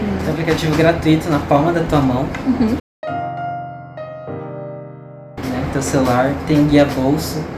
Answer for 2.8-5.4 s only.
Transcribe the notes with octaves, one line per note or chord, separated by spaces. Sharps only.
D#5
F2 C3 D#3 F5
F5
D#5
C3 D#3 G3 A#3 D4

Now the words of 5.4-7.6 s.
né? Teu celular. Tem guia bolso,